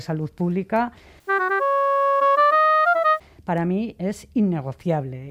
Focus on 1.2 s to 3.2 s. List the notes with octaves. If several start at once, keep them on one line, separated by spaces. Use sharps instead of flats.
G4
F#4
G4
C#5
C#5
D5
D#5
F5
E5
D#5